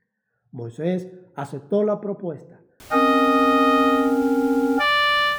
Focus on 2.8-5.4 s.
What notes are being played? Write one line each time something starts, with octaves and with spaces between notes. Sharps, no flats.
C4 C#4 A#4 D#5
D5